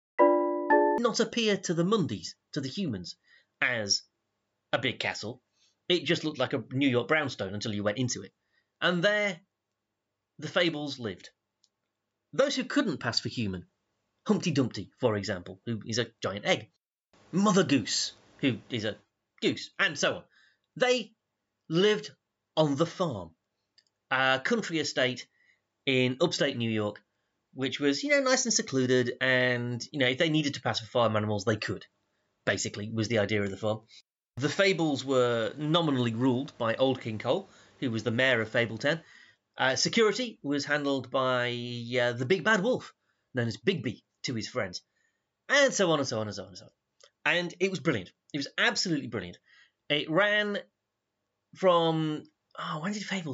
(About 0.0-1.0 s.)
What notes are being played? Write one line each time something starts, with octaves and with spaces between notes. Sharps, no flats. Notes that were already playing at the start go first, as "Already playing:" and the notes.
D4 F4 B4 D5 B5 B6
D4 F4 G#4 D5 A5 A6